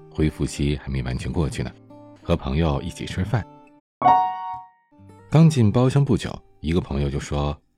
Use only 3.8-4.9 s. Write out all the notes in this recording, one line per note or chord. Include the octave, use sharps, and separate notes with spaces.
F#5 A#5 C#6